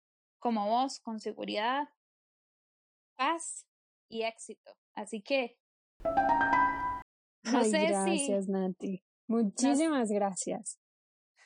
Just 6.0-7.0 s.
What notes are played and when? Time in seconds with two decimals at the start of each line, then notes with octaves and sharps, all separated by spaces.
6.05 E5
6.17 G5
6.29 A#5
6.41 G6
6.53 B5